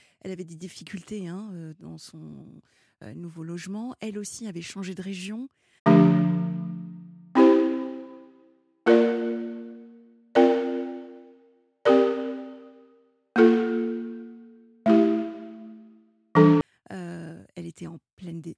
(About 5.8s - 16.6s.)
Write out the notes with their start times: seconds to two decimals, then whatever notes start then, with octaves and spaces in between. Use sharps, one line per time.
5.86 D3 F3 A3 D4 G4
7.35 C4 E4 G4 C5
8.86 A#3 F4 A#4 D5
10.35 C4 F4 A#4 D5
11.85 C4 G4 A#4 D5
13.36 A#3 F4 A4
14.86 A3 E4 G4
16.35 E3 G3 D4 A4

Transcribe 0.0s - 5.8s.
avait des difficultés hein, euh, dans son nouveau logement. Elle aussi avait changé de région.